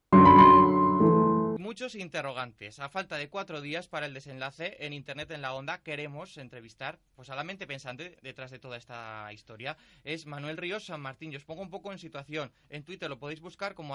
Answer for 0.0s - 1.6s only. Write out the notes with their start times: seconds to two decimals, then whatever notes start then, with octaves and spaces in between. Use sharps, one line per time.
0.13 F#2 D3 F#3 C6
0.25 B5
0.38 C6
1.00 E3 A3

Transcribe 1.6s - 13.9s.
muchos interrogantes. A falta de cuatro días para el desenlace, en Internet en la Onda queremos entrevistar pues, a la mente pensante detrás de toda esta historia. Es Manuel Ríos San Martín. Yo os pongo un poco en situación. En Twitter lo podéis buscar como